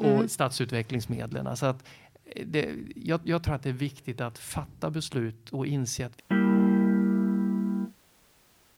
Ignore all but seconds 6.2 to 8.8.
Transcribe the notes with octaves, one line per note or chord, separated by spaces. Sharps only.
G3 A#3 E4 G4